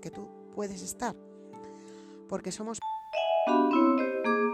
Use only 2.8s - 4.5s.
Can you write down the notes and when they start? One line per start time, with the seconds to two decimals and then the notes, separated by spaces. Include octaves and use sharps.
2.82 A5
3.13 D#5 E5 F#5 G#5
3.47 B3 D4 F#4 G4 F5 B5
3.71 C4 E4 C#5
3.98 G4 C5 D#5
4.24 A#3 G#4 D6